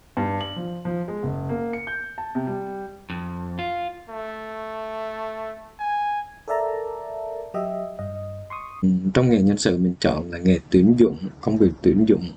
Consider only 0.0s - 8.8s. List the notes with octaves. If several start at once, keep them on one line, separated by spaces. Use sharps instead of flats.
G2
F#7
F3
F3
G#3
F#1
A#3
C#7
G6
A5
C3
G3
F2
F4
A3
G#5
A4 A#4 D5 E5 A5 A#5
F#3 G4 D#5 E5
G2 D#5
C6 C#6 D#6